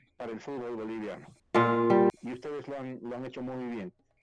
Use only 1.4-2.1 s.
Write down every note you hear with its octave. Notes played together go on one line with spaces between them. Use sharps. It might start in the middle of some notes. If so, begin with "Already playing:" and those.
A#2 F4
G3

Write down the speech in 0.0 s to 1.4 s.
para el fútbol boliviano.